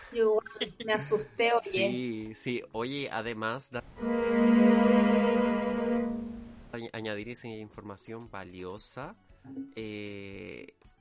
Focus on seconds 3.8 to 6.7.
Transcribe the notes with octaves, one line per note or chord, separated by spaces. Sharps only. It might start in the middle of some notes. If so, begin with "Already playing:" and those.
G#3 A#3 B4